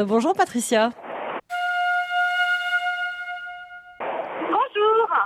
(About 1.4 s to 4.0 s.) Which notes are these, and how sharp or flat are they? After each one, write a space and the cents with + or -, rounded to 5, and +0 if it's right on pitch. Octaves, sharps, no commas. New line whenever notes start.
F5 +40